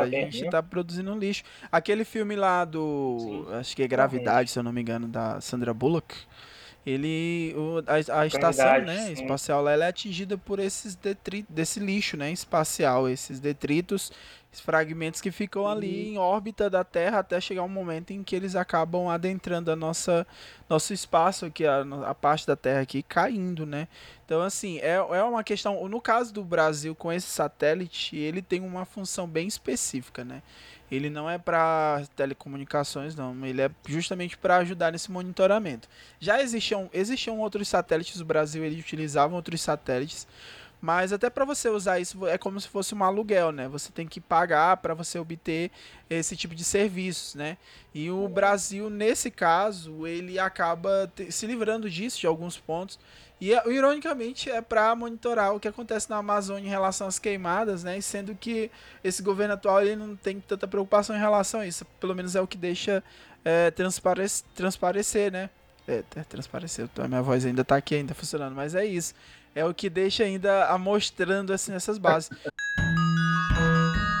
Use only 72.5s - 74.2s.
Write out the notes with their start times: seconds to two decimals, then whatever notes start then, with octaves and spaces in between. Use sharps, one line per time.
72.59 G#6
72.78 E3 G#6
72.97 D#6
73.17 F#6
73.36 C#6
73.50 D#3
73.55 E3 G#6
73.75 D#6
73.94 G#3 A#6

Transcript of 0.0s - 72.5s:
A gente né? tá produzindo lixo. Aquele filme lá do. Sim. Acho que é Gravidade, se eu não me engano, da Sandra Bullock. Ele. o- a, a estação, Gravidade, né? Espacial lá, ela é atingida por esses detritos, desse lixo, né? Espacial, esses detritos, fragmentos que ficam ali em órbita da Terra até chegar um momento em que eles acabam adentrando a nossa nosso espaço aqui, a, no- a parte da Terra aqui, caindo, né? Então, assim, é, é uma questão. No caso do Brasil, com esse satélite, ele tem uma função bem específica, né? Ele não é para telecomunicações, não. Ele é justamente para ajudar nesse monitoramento. Já existiam, existiam outros satélites do Brasil, eles utilizavam outros satélites. Mas até para você usar isso é como se fosse um aluguel, né? Você tem que pagar para você obter esse tipo de serviços, né? E o Brasil, nesse caso, ele acaba se livrando disso de alguns pontos. E é- ironicamente é para monitorar o que acontece na Amazônia em relação às queimadas, né? Sendo que esse governo atual ele não tem tanta preocupação em relação a isso. Pelo menos é o que deixa é, transparec- transparecer, né? É, é, transparecer. A minha voz ainda tá aqui, ainda funcionando, mas é isso. É o que deixa ainda amostrando assim essas bases.